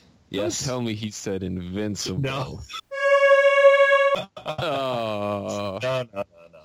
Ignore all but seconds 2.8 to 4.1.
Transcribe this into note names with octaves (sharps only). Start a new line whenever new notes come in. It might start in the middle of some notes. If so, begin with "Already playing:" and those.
C#5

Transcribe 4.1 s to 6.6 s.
oh no, no, no, no.